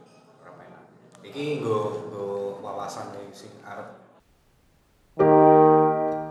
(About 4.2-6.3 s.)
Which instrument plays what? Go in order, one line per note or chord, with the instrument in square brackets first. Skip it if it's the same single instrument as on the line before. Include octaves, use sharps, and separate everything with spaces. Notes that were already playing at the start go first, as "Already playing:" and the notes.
[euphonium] D#3 [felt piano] A#3 G4 A#4